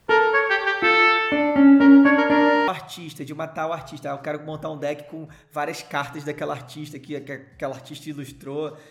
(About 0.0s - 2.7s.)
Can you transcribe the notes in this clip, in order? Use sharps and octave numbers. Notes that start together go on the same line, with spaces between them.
A4 A#4
C#5
G4
G4
F4 A4
D4
C#4
C#4 A#4
D4 C#5
A#4
D4 A#4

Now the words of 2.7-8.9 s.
artista, de uma tal artista. Ah, eu quero montar um deck com várias cartas daquela artista que, que aquela artista ilustrou.